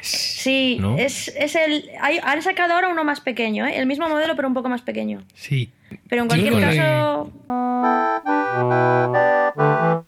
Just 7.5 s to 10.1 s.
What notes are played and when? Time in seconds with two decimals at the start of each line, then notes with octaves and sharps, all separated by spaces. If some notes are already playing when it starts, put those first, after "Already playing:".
Already playing: B3
7.82 E4 A4 G5
8.26 D4 G4 B4 G5
8.48 B2
8.70 E4 B4 G5
9.13 B3 D4 G4 D5
9.57 D3 A3 G4 B4
9.79 E3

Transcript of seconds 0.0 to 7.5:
Sí, ¿No? es, es el... Hay, han sacado ahora uno más pequeño, ¿eh? El mismo modelo, pero un poco más pequeño. Sí. Pero en cualquier que- caso,